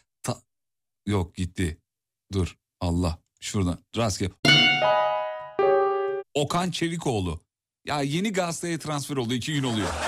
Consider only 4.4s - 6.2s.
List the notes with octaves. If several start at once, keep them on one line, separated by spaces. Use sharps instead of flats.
F5 F#5
D#5 G#5 B5
G4 G#4 C#5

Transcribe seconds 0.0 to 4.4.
Ta- Yok gitti. Dur Allah şuradan rastgele.